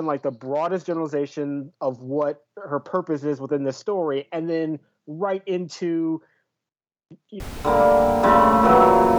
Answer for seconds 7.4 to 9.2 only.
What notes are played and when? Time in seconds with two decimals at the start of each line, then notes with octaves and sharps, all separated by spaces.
7.65 D3 G3 A#3
8.23 C#3 F3 G3 A3
8.63 A#2 E3 F#3